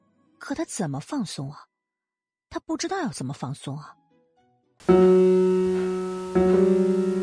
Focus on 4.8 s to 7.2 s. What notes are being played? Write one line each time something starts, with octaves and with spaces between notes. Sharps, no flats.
F#3
F#3
G3